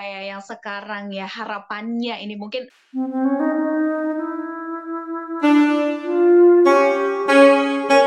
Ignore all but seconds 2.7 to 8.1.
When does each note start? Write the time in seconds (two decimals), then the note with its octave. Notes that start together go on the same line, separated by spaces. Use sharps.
2.94 C4
3.10 C4
3.25 C#4
3.40 D#4
3.56 D#4
4.17 E4
5.42 D4
6.04 F4
6.66 C#4 G4
7.27 C#4 G#4
7.89 C#4 A#4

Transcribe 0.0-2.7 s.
ya yang sekarang ya harapannya ini mungkin